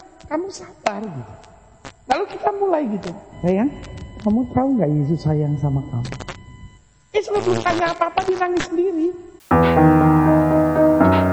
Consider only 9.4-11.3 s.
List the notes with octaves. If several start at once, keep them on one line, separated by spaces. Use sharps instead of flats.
E2
D#3
D#3
D#4
D#4
D#4
F#2